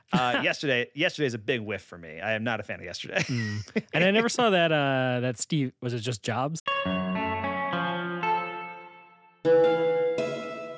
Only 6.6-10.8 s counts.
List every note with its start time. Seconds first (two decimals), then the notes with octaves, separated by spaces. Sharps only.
6.68 C#5
6.86 F#2
7.15 A3
7.44 C#4
7.73 F3
8.23 A4
9.45 E3
9.64 F5
10.18 E5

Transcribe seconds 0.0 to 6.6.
Uh, yesterday, yesterday's a big whiff for me. I am not a fan of yesterday. And I never saw that. Uh, that Steve was it just Jobs?